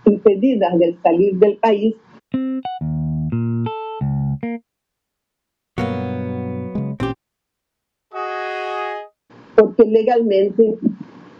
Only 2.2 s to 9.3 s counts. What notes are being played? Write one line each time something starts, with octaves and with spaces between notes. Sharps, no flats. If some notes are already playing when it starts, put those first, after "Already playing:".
C4
F#5
D#2
A#2
A4
C#2
A#3
G2 B2 F#3 A#3 B3
C#3 G#3
A1 A#2 C4 C#4 G4
F#4 G#4 D#5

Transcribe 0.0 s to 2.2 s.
impedidas de salir del país